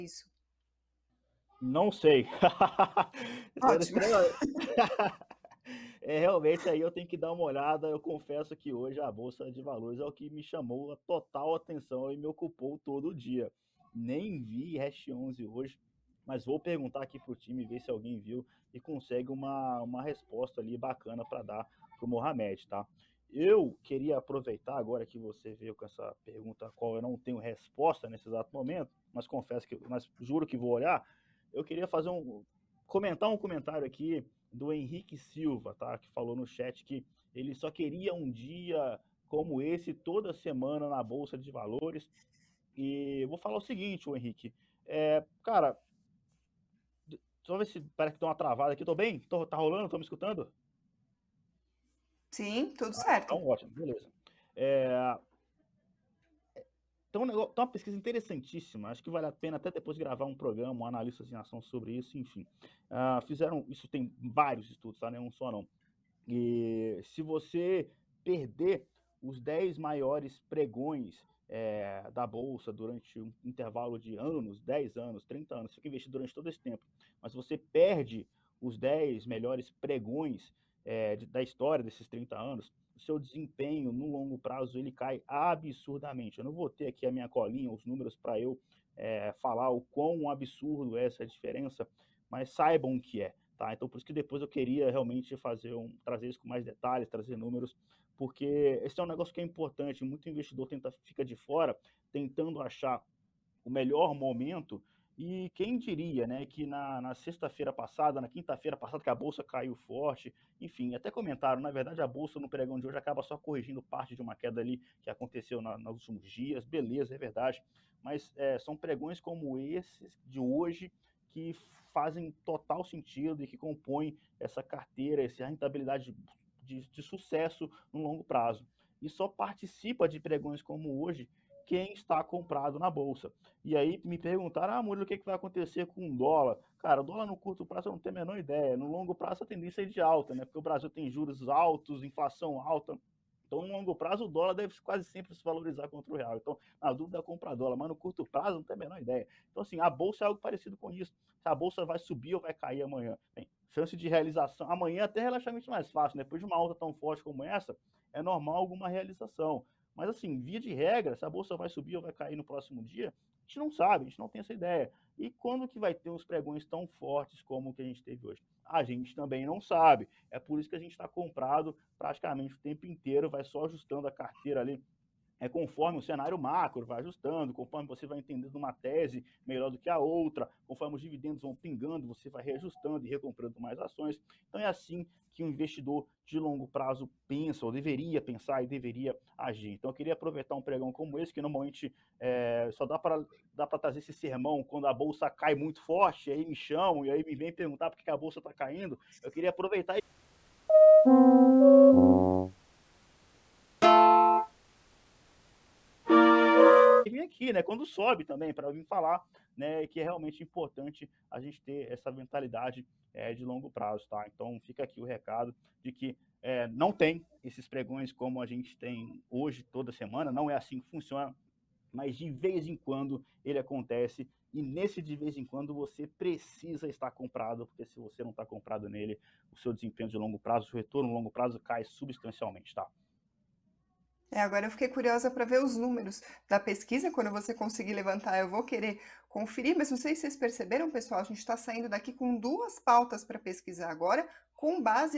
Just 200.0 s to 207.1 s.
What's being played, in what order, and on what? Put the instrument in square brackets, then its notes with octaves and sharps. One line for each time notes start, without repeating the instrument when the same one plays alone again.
[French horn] D#5
[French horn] B3 [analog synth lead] C4
[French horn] C#5
F#2
[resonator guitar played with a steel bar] A3 F4 A4
[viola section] A#3 A#4 D5 [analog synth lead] E4 [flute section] A#5 D6
[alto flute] B4 [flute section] C#5 C6 D#6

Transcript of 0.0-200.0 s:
isso? Não sei. é, realmente aí eu tenho que dar uma olhada. Eu confesso que hoje a Bolsa de Valores é o que me chamou a total atenção e me ocupou todo o dia. Nem vi Hash 11 hoje, mas vou perguntar aqui para o time, ver se alguém viu e consegue uma, uma resposta ali bacana para dar para o Mohamed, tá? Eu queria aproveitar agora que você veio com essa pergunta a qual eu não tenho resposta nesse exato momento, mas confesso que, mas juro que vou olhar eu queria fazer um comentar um comentário aqui do Henrique Silva, tá? Que falou no chat que ele só queria um dia como esse toda semana na bolsa de valores. E vou falar o seguinte, o Henrique, é, cara, só ver se parece que tem uma travada aqui. Tô bem? Tô, tá rolando? Tô me escutando? Sim, tudo certo. Então, ótimo, beleza. É, então, tem uma pesquisa interessantíssima, acho que vale a pena até depois gravar um programa, um analista em ação sobre isso, enfim. Uh, fizeram, isso tem vários estudos, tá? Nenhum só não. E se você perder os 10 maiores pregões é, da Bolsa durante um intervalo de anos, 10 anos, 30 anos, você fica investido durante todo esse tempo, mas você perde os 10 melhores pregões é, de, da história desses 30 anos, o seu desempenho no longo prazo ele cai absurdamente. Eu não vou ter aqui a minha colinha, os números para eu é, falar o quão absurdo é essa diferença, mas saibam que é. Tá? Então, por isso que depois eu queria realmente fazer um, trazer isso com mais detalhes, trazer números, porque esse é um negócio que é importante. Muito investidor tenta, fica de fora, tentando achar o melhor momento e quem diria, né, que na, na sexta-feira passada, na quinta-feira passada, que a bolsa caiu forte, enfim, até comentaram, na verdade a bolsa no pregão de hoje acaba só corrigindo parte de uma queda ali que aconteceu na, nos últimos dias, beleza, é verdade, mas é, são pregões como esses de hoje que fazem total sentido e que compõem essa carteira, essa rentabilidade de, de, de sucesso no longo prazo. E só participa de pregões como hoje quem está comprado na bolsa. E aí me perguntaram, ah, Murilo, o que, é que vai acontecer com o dólar? Cara, o dólar no curto prazo eu não tenho a menor ideia. No longo prazo a tendência é de alta, né? Porque o Brasil tem juros altos, inflação alta. Então, no longo prazo, o dólar deve quase sempre se valorizar contra o real. Então, na dúvida, compra dólar, mas no curto prazo não tem a menor ideia. Então, assim, a bolsa é algo parecido com isso. Se a bolsa vai subir ou vai cair amanhã. Bem, chance de realização. Amanhã é até relativamente mais fácil. Né? Depois de uma alta tão forte como essa, é normal alguma realização. Mas, assim, via de regra, se a bolsa vai subir ou vai cair no próximo dia, a gente não sabe, a gente não tem essa ideia. E quando que vai ter uns pregões tão fortes como o que a gente teve hoje? A gente também não sabe. É por isso que a gente está comprado praticamente o tempo inteiro, vai só ajustando a carteira ali é conforme o cenário macro vai ajustando, conforme você vai entendendo uma tese melhor do que a outra, conforme os dividendos vão pingando, você vai reajustando e recomprando mais ações. Então é assim que o investidor de longo prazo pensa, ou deveria pensar e deveria agir. Então eu queria aproveitar um pregão como esse, que normalmente é, só dá para dá trazer esse sermão quando a bolsa cai muito forte, aí me chamam e aí me vem perguntar por que a bolsa está caindo. Eu queria aproveitar